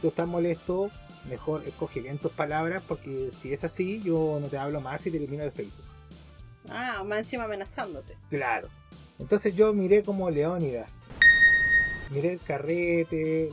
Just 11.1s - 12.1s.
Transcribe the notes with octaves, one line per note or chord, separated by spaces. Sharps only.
A#6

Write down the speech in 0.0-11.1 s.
tú estás molesto, mejor escoge bien tus palabras porque si es así, yo no te hablo más y te elimino de Facebook. Ah, más encima amenazándote. Claro. Entonces yo miré como Leónidas,